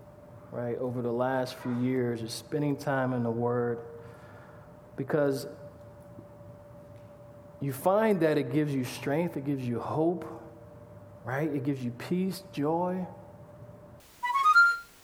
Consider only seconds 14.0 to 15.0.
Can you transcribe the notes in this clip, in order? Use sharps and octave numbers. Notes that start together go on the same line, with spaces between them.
B5
C#6
D#6
F6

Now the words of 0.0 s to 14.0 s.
right, over the last few years, is spending time in the Word because you find that it gives you strength, it gives you hope, right? It gives you peace, joy.